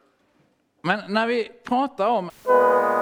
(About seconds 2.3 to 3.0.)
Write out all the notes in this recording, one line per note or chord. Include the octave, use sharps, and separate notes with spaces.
A#2 G#3 B3 B4